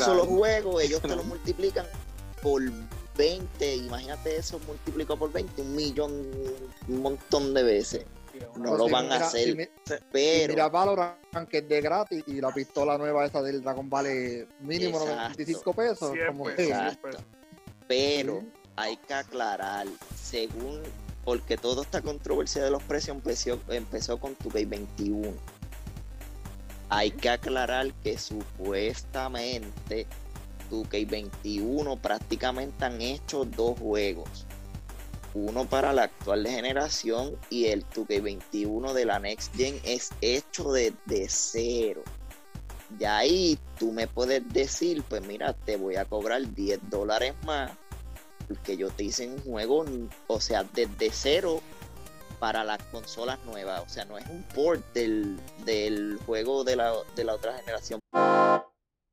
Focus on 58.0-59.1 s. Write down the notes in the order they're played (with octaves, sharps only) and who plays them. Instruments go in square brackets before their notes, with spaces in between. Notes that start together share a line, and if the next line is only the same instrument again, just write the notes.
[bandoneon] D#3 G#3 C4 F4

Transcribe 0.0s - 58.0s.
solo juego, ellos te lo multiplican por 20. Imagínate eso multiplicado por 20, un millón, un montón de veces. No Pues lo van a hacer, mi- Pero Mira Valorant que es de gratis y la pistola nueva esa del Dragon vale mínimo Exacto. 95 pesos. 100 como pesos, que- 100 Exacto. pesos. pero hay que aclarar, según, porque toda esta controversia de los precios empezó, empezó con tu 21 Hay que aclarar que supuestamente tu 21 prácticamente han hecho dos juegos. Uno para la actual generación y el 2K21 de la Next Gen es hecho desde cero. Y ahí tú me puedes decir, pues mira, te voy a cobrar 10 dólares más porque yo te hice un juego, o sea, desde cero para las consolas nuevas. O sea, no es un port del, del juego de la, de la otra generación